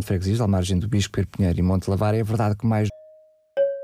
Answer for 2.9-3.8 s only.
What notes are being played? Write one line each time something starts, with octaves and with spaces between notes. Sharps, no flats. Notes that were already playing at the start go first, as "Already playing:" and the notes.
Already playing: D#5
C#5